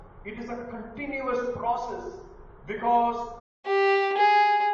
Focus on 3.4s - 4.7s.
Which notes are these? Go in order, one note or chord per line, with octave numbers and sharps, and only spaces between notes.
G4
G#4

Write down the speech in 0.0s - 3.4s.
It is a continuous process because